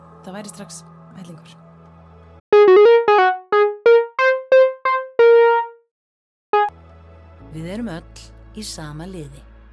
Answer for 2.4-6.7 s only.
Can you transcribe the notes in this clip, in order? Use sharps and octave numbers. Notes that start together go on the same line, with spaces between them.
G#4
F#4
G#4
A#4
G#4
F#4
G#4
A#4
C5
C5
C5
A#4
G#4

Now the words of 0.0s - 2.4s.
Það væri strax hellingur.